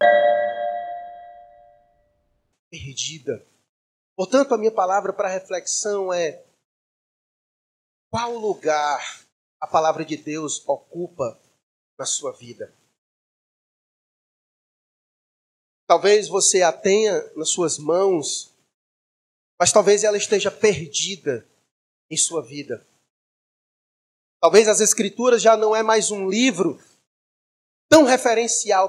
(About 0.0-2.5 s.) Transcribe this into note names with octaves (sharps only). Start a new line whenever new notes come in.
D5 F5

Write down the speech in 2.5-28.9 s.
perdida. Portanto, a minha palavra para reflexão é: qual lugar a palavra de Deus ocupa na sua vida? Talvez você a tenha nas suas mãos, mas talvez ela esteja perdida em sua vida. Talvez as Escrituras já não é mais um livro tão referencial